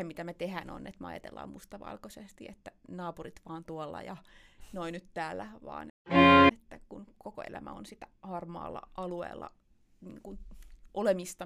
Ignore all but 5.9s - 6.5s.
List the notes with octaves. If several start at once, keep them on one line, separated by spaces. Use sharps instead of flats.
F2 C#3 F3 C#4 F4